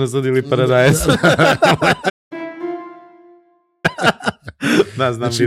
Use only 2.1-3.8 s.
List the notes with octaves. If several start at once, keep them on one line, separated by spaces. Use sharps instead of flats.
E4
F4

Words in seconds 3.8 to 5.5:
da, znam, znači,